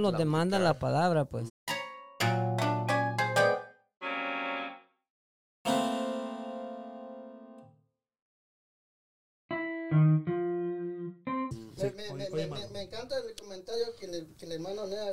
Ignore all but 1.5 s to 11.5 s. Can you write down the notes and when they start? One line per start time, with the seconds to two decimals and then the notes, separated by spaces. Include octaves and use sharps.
1.68 C#5 A#5 B5
2.20 A#2 F#3 A#3
2.58 A3 D4
2.89 C#4 D5 G#5
3.18 G#4 C5
3.36 G#3 B3 D5 G5
4.02 F#3 G3 A#3 C4 C#4
5.65 F3 A3 A#3 C4 B4
9.51 E4
9.91 D#3
10.27 F3
11.27 C4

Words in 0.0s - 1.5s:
nos demanda la palabra, pues.